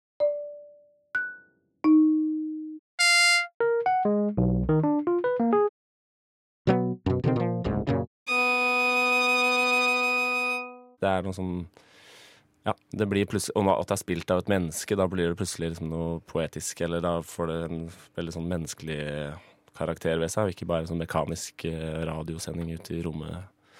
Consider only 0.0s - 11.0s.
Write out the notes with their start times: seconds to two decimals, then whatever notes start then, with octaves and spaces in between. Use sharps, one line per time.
0.20 D5
1.15 F#6
1.84 D#4
2.99 F5
3.60 A#4
3.86 F#5
4.05 G#3
4.37 B1
4.69 D#3
4.84 D4
5.07 F4
5.24 B4
5.40 A#3
5.53 G#4
6.67 B2 F#3 A#3 B3
7.06 F#2 B2
7.24 B2 D3 D#3 C4
7.36 A#2 F3
7.64 F#1 C2 G#2
7.87 F#2 A#2 C#3
8.28 B3 D#6